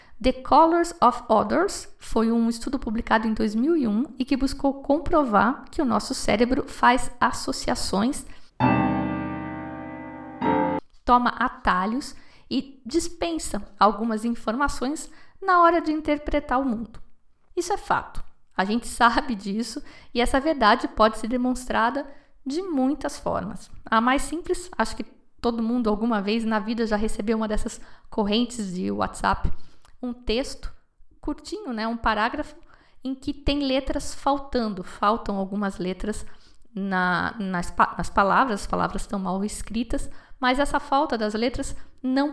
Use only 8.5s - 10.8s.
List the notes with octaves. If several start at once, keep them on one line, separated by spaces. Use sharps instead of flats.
E2 C3 D#3 G3 A5
F2 D3 F3 A#5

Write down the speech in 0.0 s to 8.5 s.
The Colors of Others foi um estudo publicado em 2001 e que buscou comprovar que o nosso cérebro faz associações,